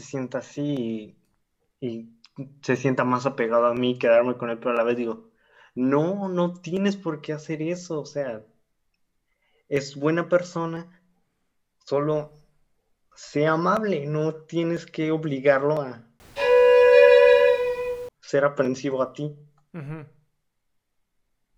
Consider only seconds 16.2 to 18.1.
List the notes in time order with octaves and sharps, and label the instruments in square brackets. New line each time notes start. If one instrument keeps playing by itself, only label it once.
[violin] B4 [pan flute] C#5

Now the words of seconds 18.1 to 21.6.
ser aprensivo a ti.